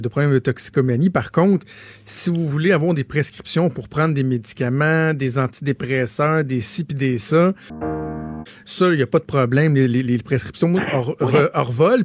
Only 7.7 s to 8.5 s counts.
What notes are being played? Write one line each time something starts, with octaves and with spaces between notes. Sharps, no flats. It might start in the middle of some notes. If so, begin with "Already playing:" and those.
Already playing: D#2 D#3 A#3
D#2 D#3 A#3